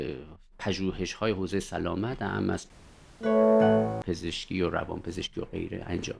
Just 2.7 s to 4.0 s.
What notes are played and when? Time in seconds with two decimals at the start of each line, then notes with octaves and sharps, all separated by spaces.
3.23 A3 B4 C#5
3.60 A1 C#4 F#5